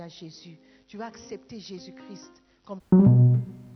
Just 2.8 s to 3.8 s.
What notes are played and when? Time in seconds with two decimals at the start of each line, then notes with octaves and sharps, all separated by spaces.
2.92 F#3
2.99 G3
3.06 B2